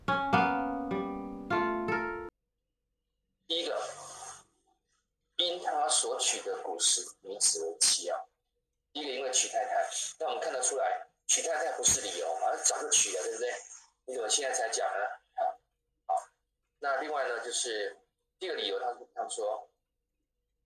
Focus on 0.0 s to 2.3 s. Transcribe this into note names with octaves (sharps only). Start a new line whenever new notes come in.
C#4
A#3 B3
G3
A3 F4
A4 A#4